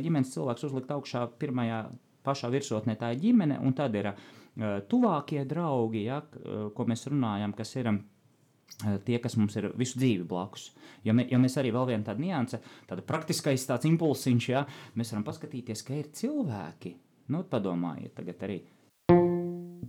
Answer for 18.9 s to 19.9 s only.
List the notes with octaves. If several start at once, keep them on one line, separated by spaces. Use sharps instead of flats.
F3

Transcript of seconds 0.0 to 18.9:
ģimenes cilvēks uzlikt augšā pirmajā pašā virsotnē tā ir ģimene, un tad ir uh, tuvākie draugi, ja, uh, ko mēs runājam, kas ir. Uh, tie, kas mums ir visu dzīvi blakus. Jo, mē, jo mēs arī vēl viena tāda nianse, tāda praktiskais tāds impulsiņš, ja mēs varam paskatīties, ka ir cilvēki, nu, padomājiet, tagad arī,